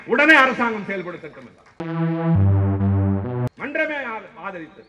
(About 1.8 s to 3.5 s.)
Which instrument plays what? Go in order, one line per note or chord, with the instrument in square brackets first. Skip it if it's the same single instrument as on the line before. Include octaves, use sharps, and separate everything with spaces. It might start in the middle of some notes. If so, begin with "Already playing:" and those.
Already playing: [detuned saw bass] E3
G2
G2
B2